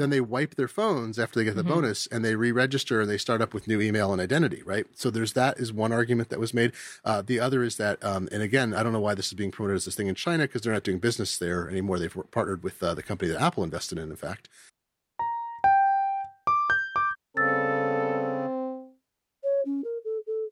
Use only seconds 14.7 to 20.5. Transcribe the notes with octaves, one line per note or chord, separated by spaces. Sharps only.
A#5
G5
D6
G6
D6
C#3 G3 B3 C4 A4 E6 A6
C#5
C#4
A#4
A4
A4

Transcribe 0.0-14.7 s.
then they wipe their phones after they get the bonus and they re-register and they start up with new email and identity right so there's that is one argument that was made uh, the other is that um, and again i don't know why this is being promoted as this thing in china because they're not doing business there anymore they've partnered with uh, the company that apple invested in in fact